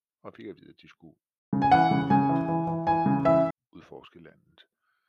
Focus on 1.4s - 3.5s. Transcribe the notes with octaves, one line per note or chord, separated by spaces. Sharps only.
C#3
G#5
E3 F#5
C#3
C#3 G#5
E3
E3
E3
E3 G#5
C#3
E3 E5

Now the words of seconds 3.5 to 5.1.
udforske landet.